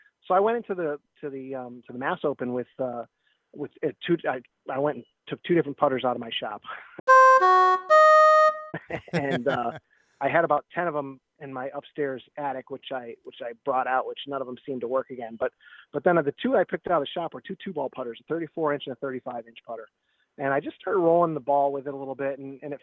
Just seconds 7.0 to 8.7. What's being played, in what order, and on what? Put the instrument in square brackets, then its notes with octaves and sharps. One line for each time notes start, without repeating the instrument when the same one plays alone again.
[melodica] C5
F#4
D#5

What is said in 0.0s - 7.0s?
So I went into the to the um, to the Mass Open with uh, with uh, two. I, I went and took two different putters out of my shop,